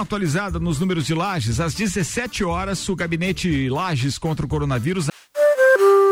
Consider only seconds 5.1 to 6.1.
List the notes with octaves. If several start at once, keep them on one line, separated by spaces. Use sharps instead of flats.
D5
C5
G4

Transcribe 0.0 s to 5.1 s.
atualizada nos números de Lages. Às 17 horas, o gabinete Lages contra o coronavírus